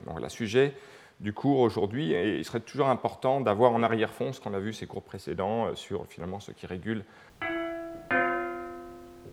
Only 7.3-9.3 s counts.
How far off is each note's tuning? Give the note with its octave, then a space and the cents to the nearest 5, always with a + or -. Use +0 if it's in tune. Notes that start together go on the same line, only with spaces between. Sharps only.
E4 +20 F#5 +0
C4 -35 F4 +0 C#5 +0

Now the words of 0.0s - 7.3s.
Donc, le sujet du cours aujourd'hui, et il serait toujours important d'avoir en arrière-fond ce qu'on a vu ces cours précédents euh, sur finalement ce qui régule